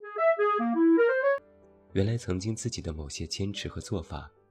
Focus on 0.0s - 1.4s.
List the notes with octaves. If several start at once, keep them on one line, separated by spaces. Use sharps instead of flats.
G#4
E5
G#4
A#3
E4
A#4
C5
C#5